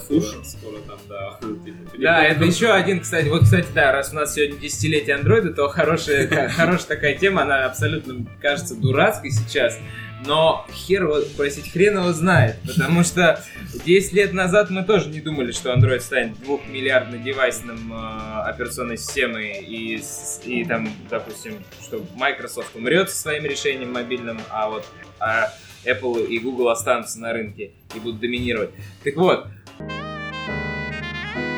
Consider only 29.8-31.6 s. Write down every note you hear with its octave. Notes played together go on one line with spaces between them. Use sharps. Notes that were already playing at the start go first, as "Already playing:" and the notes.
Already playing: D#2 D#3 G#3
C5
D#5
D5
C5
D#2 D3 G#3 B4
D#4
F4
F4
G#4
D#3 G#3 B3 F4 B4